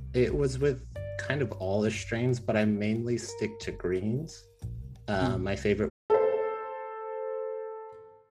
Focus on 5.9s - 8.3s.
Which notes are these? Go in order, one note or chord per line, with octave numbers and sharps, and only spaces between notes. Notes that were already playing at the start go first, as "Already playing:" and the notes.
A4 C5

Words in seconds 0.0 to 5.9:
it was with kind of all the strains, but I mainly stick to greens. Uh, mm. My favorite